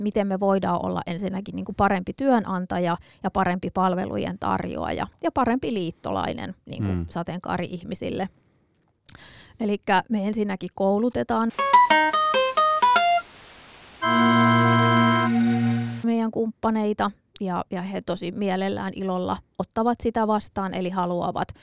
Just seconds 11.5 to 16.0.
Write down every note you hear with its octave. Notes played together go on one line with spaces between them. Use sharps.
C#5
B5
D#4
D#5
C5
D#5
B4
F5
A#2 A#3 E4 F#5 C6 G6